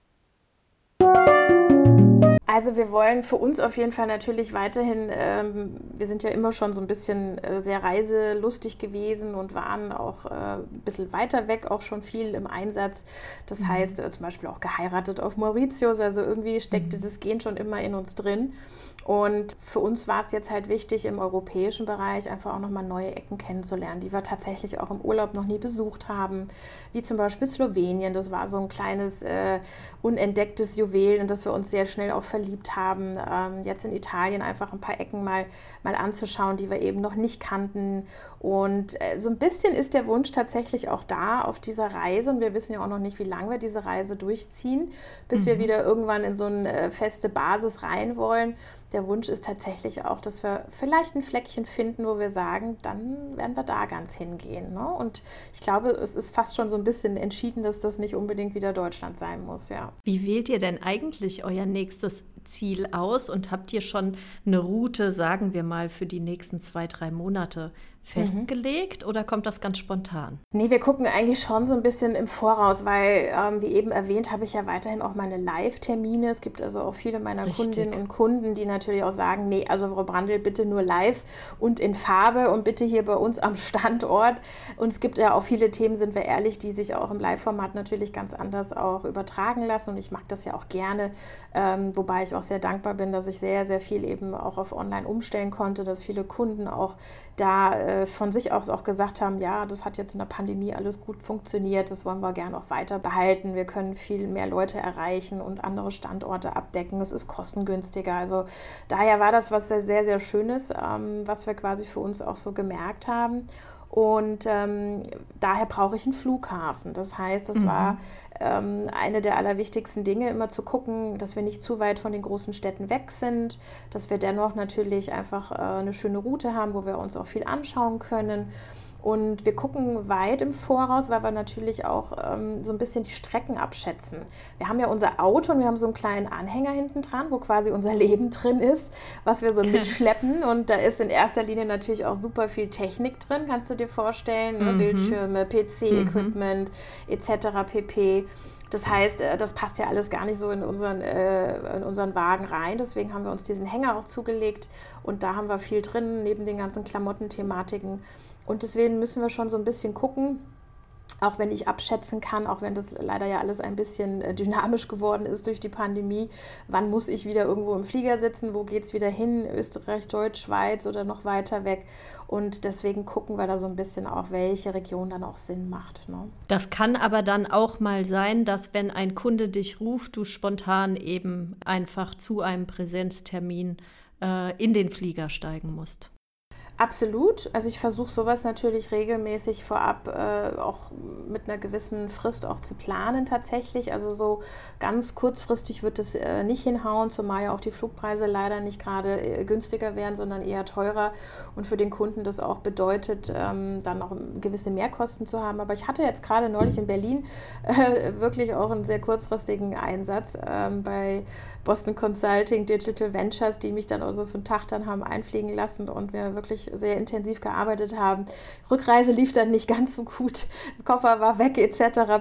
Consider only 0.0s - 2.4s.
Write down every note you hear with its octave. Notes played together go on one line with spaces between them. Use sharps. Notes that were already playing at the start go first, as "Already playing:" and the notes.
F#4
F5
D5
F4
C#4
A#2
G3
D#5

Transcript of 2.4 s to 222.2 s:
Also wir wollen für uns auf jeden Fall natürlich weiterhin, ähm, wir sind ja immer schon so ein bisschen äh, sehr reiselustig gewesen und waren auch äh, ein bisschen weiter weg, auch schon viel im Einsatz. Das mhm. heißt äh, zum Beispiel auch geheiratet auf Mauritius. Also irgendwie steckte mhm. das Gen schon immer in uns drin. Und für uns war es jetzt halt wichtig, im europäischen Bereich einfach auch nochmal neue Ecken kennenzulernen, die wir tatsächlich auch im Urlaub noch nie besucht haben, wie zum Beispiel Slowenien. Das war so ein kleines, äh, unentdecktes Juwel, in das wir uns sehr schnell auch verliebt haben. Ähm, jetzt in Italien einfach ein paar Ecken mal, mal anzuschauen, die wir eben noch nicht kannten. Und äh, so ein bisschen ist der Wunsch tatsächlich auch da auf dieser Reise. Und wir wissen ja auch noch nicht, wie lange wir diese Reise durchziehen, bis mhm. wir wieder irgendwann in so eine äh, feste Basis rein wollen der Wunsch ist tatsächlich auch, dass wir vielleicht ein Fleckchen finden, wo wir sagen, dann werden wir da ganz hingehen. Ne? Und ich glaube, es ist fast schon so ein bisschen entschieden, dass das nicht unbedingt wieder Deutschland sein muss, ja. Wie wählt ihr denn eigentlich euer nächstes Ziel aus und habt ihr schon eine Route, sagen wir mal, für die nächsten zwei, drei Monate festgelegt mhm. oder kommt das ganz spontan? Nee, wir gucken eigentlich schon so ein bisschen im Voraus, weil, ähm, wie eben erwähnt, habe ich ja weiterhin auch meine Live-Termine. Es gibt also auch viele meiner Richtig. Kundinnen und Kunden, die natürlich auch sagen, nee, also Frau Brandl, bitte nur live und in Farbe und bitte hier bei uns am Standort. Und es gibt ja auch viele Themen, sind wir ehrlich, die sich auch im Live-Format natürlich ganz anders auch übertragen lassen. Und ich mag das ja auch gerne, ähm, wobei ich auch sehr dankbar bin, dass ich sehr, sehr viel eben auch auf Online umstellen konnte, dass viele Kunden auch da äh, von sich aus auch gesagt haben, ja, das hat jetzt in der Pandemie alles gut funktioniert, das wollen wir gerne auch weiter behalten. Wir können viel mehr Leute erreichen und andere Standorte abdecken. Es ist kostengünstiger. Also daher war das was sehr, sehr, sehr Schönes, ähm, was wir quasi für uns auch so gemerkt haben. Und ähm, daher brauche ich einen Flughafen. Das heißt, das mhm. war ähm, eine der allerwichtigsten Dinge, immer zu gucken, dass wir nicht zu weit von den großen Städten weg sind, dass wir dennoch natürlich einfach äh, eine schöne Route haben, wo wir uns auch viel anschauen können. Und wir gucken weit im Voraus, weil wir natürlich auch ähm, so ein bisschen die Strecken abschätzen. Wir haben ja unser Auto und wir haben so einen kleinen Anhänger hinten dran, wo quasi unser Leben drin ist, was wir so mitschleppen. Und da ist in erster Linie natürlich auch super viel Technik drin, kannst du dir vorstellen. Ne? Mhm. Bildschirme, PC-Equipment mhm. etc. pp. Das heißt, äh, das passt ja alles gar nicht so in unseren, äh, in unseren Wagen rein. Deswegen haben wir uns diesen Hänger auch zugelegt und da haben wir viel drin, neben den ganzen Klamottenthematiken. Und deswegen müssen wir schon so ein bisschen gucken, auch wenn ich abschätzen kann, auch wenn das leider ja alles ein bisschen äh, dynamisch geworden ist durch die Pandemie, wann muss ich wieder irgendwo im Flieger sitzen, wo geht es wieder hin, Österreich, Deutsch, Schweiz oder noch weiter weg. Und deswegen gucken wir da so ein bisschen auch, welche Region dann auch Sinn macht. Ne? Das kann aber dann auch mal sein, dass wenn ein Kunde dich ruft, du spontan eben einfach zu einem Präsenztermin äh, in den Flieger steigen musst. Absolut. Also ich versuche sowas natürlich regelmäßig vorab äh, auch mit einer gewissen Frist auch zu planen tatsächlich. Also so ganz kurzfristig wird es äh, nicht hinhauen, zumal ja auch die Flugpreise leider nicht gerade äh, günstiger werden, sondern eher teurer und für den Kunden das auch bedeutet, ähm, dann auch gewisse Mehrkosten zu haben. Aber ich hatte jetzt gerade neulich in Berlin äh, wirklich auch einen sehr kurzfristigen Einsatz ähm, bei Boston Consulting Digital Ventures, die mich dann also für einen Tag dann haben einfliegen lassen und wir wirklich sehr intensiv gearbeitet haben. Rückreise lief dann nicht ganz so gut, Koffer war weg etc.